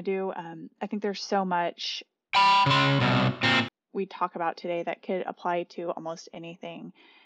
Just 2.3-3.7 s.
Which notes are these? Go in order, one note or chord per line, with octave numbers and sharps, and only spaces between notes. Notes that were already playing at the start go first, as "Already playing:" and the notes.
G5 B5
C#3 C6
C2 B2
A#2 C4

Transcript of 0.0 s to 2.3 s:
to do. Um, I think there's so much